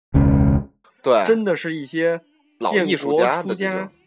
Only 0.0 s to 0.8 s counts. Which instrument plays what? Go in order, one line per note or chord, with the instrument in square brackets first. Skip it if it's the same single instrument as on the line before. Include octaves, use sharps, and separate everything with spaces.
[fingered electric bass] E1 C#2 C#4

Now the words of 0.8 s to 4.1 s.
对，真的是一些老艺术家出家